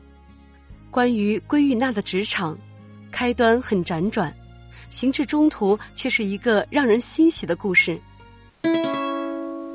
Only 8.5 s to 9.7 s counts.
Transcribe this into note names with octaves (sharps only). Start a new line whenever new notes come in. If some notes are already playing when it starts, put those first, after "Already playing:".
E4
E5
C#4
E5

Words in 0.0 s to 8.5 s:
关于归玉娜的职场，开端很辗转。行至中途，却是一个让人欣喜的故事。